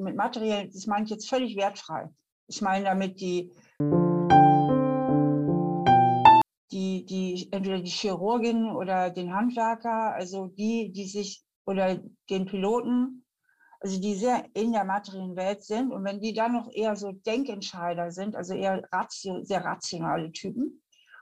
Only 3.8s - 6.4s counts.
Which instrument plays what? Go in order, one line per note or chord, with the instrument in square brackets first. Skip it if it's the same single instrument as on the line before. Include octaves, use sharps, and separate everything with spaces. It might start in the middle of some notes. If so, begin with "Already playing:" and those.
Already playing: [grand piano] D3
F3
[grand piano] D3 [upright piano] G5
[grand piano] C4
D3
F3
[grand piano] B2 [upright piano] G5
[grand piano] E4 [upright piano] A5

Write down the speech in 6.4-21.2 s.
die, die, entweder die Chirurgin oder den Handwerker, also die, die sich, oder den Piloten, also die sehr in der materiellen Welt sind. Und wenn die dann noch eher so Denkentscheider sind, also eher ratio, sehr rationale Typen,